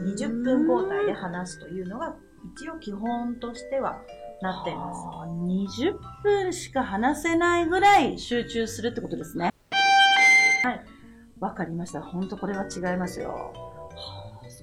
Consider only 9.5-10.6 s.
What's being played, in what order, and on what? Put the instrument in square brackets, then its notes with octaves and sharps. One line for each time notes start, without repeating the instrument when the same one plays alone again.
[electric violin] G5
C7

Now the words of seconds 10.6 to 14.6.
はい。わかりました。本当これは違いますよ。